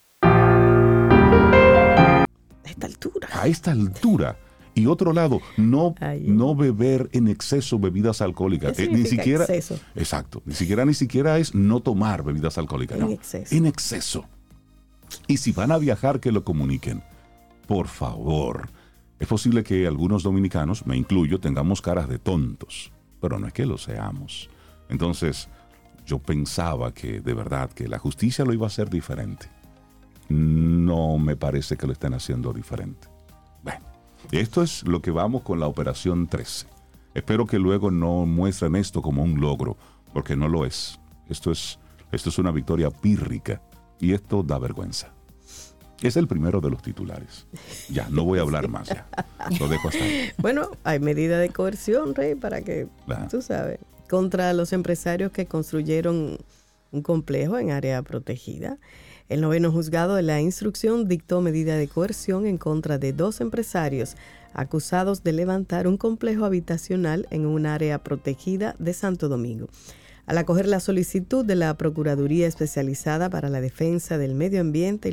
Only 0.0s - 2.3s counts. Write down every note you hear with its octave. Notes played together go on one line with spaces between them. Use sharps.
A#1 A#2 F3 G4
F1 D#2 C#3 G3 G4
A#4
C5
F5
C#3 F3 G5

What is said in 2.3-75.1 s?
a esta altura. a esta altura. Y otro lado, no, Ay. no beber en exceso bebidas alcohólicas. ¿Qué Eh, ni siquiera, exceso? Exacto. Ni siquiera, ni siquiera es no tomar bebidas alcohólicas. En no, exceso. En exceso. Y si van a viajar, que lo comuniquen. Por favor. Es posible que algunos dominicanos, me incluyo, tengamos caras de tontos, pero no es que lo seamos. Entonces, yo pensaba que de verdad que la justicia lo iba a hacer diferente. No me parece que lo estén haciendo diferente. Esto es lo que vamos con la operación 13. Espero que luego no muestren esto como un logro, porque no lo es. Esto es, esto es una victoria pírrica y esto da vergüenza. Es el primero de los titulares. Ya, no voy a hablar más. Ya. Lo dejo hasta ahí. Bueno, hay medida de coerción, Rey, para que, tú sabes, contra los empresarios que construyeron un complejo en área protegida. El noveno juzgado de la instrucción dictó medida de coerción en contra de dos empresarios acusados de levantar un complejo habitacional en un área protegida de Santo Domingo. Al acoger la solicitud de la Procuraduría Especializada para la Defensa del Medio Ambiente y